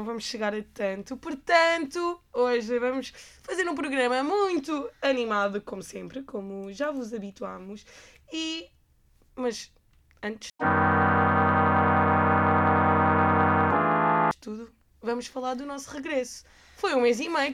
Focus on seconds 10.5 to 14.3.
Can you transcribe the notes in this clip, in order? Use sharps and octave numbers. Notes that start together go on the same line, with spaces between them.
F#2 D#3 G3 B3 D#4
E3 A3 D4 F4 G#4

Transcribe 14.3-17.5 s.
de tudo, vamos falar do nosso regresso. Foi um mês e meio,